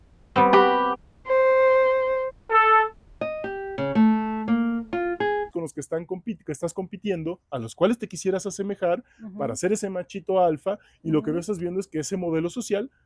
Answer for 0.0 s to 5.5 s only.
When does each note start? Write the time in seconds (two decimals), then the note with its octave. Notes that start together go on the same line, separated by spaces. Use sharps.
0.36 G3 B3 C4
0.53 F#4 G4 F#5 B5
1.27 C5
2.51 A4
3.21 D#5
3.44 G4
3.78 C#3
3.95 A3
4.48 A#3
4.93 F4
5.20 G#4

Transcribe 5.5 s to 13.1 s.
con los que, están que estás compitiendo, a los cuales te quisieras asemejar para ser ese machito alfa. Y lo que estás viendo es que ese modelo social